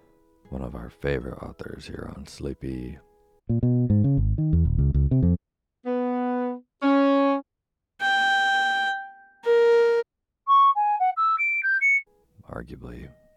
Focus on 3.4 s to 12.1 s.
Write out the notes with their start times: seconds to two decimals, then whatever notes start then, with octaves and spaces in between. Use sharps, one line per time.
3.49 A#2
3.63 B2
3.90 G#2
4.04 C#3
4.17 G#1
4.38 D#3
4.53 E2
4.65 D#1
4.78 C#2
4.94 C#2
5.11 C3
5.23 F2
5.85 B3
6.82 C#4
8.01 G5
9.45 A#4
10.47 C#6
10.75 G#5
11.00 F#5
11.16 E6
11.38 D7
11.63 G6
11.81 C#7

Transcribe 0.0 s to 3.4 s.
one of our favorite authors here on Sleepy,